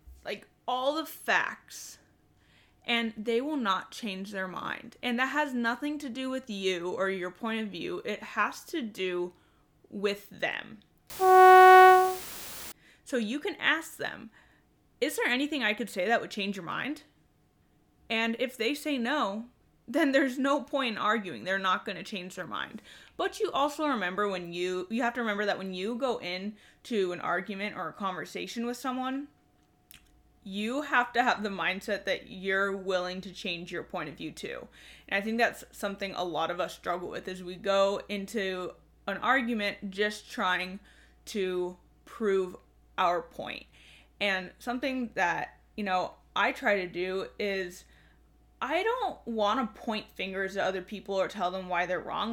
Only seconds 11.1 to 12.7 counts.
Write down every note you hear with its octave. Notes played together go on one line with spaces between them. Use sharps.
F#4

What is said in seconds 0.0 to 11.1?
like all the facts and they will not change their mind. And that has nothing to do with you or your point of view. It has to do with them.